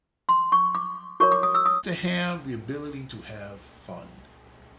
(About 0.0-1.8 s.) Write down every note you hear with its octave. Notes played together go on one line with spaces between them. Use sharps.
C6
C#6
D6
F#4 A#4 C#5 C#6
D6
D#6
E6
D#6